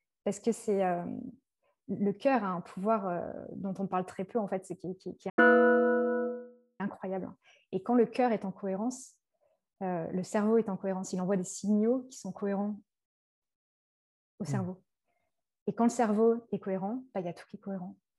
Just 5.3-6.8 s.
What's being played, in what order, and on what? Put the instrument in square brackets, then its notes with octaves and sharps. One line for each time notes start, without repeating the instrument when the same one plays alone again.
[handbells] A#3 E4 B4 E6 F#6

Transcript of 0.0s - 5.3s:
parce que c'est euh, le cœur a un pouvoir dont on parle très peu, en fait, c'est qui, est